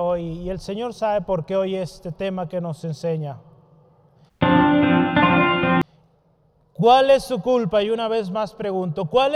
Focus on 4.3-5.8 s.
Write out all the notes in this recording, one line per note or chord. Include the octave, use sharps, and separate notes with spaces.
F3 C4 D4
F3 C4
D4
F3 C4 F4
F3 C4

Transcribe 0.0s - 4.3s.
hoy y el Señor sabe por qué hoy este tema que nos enseña.